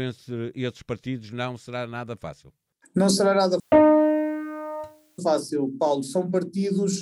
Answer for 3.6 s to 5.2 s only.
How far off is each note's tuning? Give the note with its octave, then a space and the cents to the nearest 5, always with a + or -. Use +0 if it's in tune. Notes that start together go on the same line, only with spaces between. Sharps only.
D#4 -30